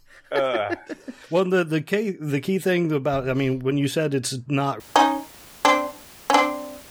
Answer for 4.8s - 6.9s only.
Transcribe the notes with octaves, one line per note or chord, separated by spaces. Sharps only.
C#4 D#4
C4 D4
C#4
C4 D4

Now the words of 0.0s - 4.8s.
Well, the the key the key thing about I mean, when you said it's not